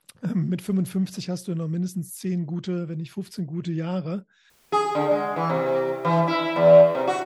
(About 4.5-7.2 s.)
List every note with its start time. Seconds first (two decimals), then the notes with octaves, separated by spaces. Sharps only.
4.72 G#4
4.95 D3
5.11 G#3
5.36 E3
5.50 C3
6.05 E3
6.28 E4
6.56 E2
6.95 C3
7.07 F#4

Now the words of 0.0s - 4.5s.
mit 55 hast du noch mindestens 10 gute, wenn nicht 15 gute Jahre.